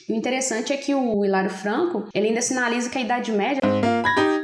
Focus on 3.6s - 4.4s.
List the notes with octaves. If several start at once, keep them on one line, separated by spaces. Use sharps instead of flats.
G#2 C4
A#3 F4
B5 G#6 A#6
D#4 G4